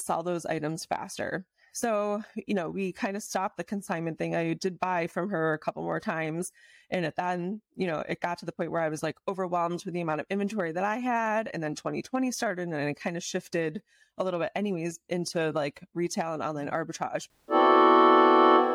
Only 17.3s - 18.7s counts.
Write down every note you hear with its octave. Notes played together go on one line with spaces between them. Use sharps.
B3 C4 E4 F#4 A4 D5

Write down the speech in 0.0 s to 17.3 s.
sell those items faster. So, you know, we kind of stopped the consignment thing. I did buy from her a couple more times. And at then, you know, it got to the point where I was like overwhelmed with the amount of inventory that I had. And then 2020 started and it kind of shifted a little bit anyways into like retail and online arbitrage.